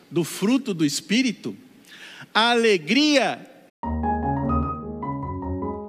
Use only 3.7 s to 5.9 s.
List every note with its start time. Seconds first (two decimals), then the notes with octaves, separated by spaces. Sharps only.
3.83 D#2 A#5
4.03 G#3 G#5
4.23 C#3 G#5
4.37 A#5
4.43 D#2
4.49 D#6
4.63 D#2 D#6
4.83 G#3
5.02 C#3 B5
5.22 F#2 B5
5.42 F#2 A#5
5.62 G#3 B5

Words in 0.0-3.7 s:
do fruto do Espírito? A alegria